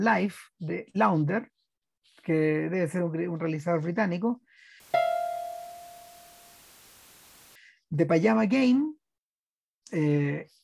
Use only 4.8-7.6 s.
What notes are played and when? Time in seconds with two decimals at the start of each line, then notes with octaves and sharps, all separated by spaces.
4.94 E5 F5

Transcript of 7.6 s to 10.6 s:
The Pajama Game, eh,